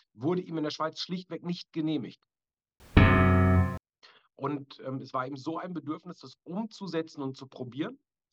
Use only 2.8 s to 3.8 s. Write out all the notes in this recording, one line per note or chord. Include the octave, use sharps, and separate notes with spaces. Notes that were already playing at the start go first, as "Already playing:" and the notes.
F#2 C3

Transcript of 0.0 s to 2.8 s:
wurde ihm in der Schweiz schlichtweg nicht genehmigt.